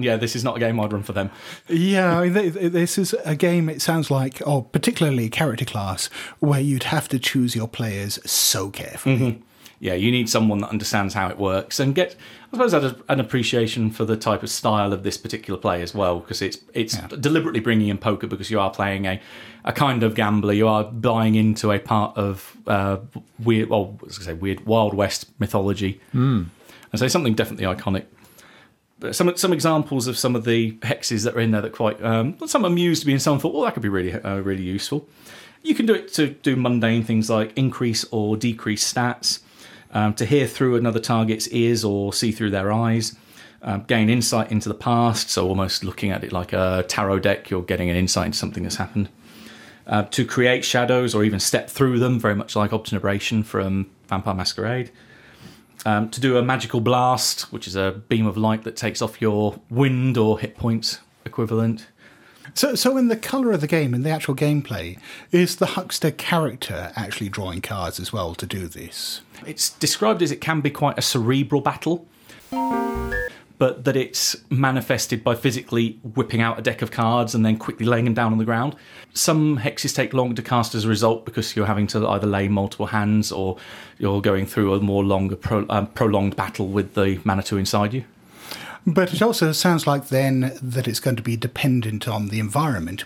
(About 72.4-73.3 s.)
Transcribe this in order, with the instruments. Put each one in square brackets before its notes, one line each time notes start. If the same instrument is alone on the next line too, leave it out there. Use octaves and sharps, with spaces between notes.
[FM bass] C4 [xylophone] F5 A#5
[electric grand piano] A#3 G4
[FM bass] B1
[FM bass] F#1 [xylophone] B4 G#6 A6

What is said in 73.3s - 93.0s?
but that it's manifested by physically whipping out a deck of cards and then quickly laying them down on the ground. Some hexes take longer to cast as a result because you're having to either lay multiple hands or you're going through a more longer, pro, um, prolonged battle with the Manitou inside you. But it also sounds like then that it's going to be dependent on the environment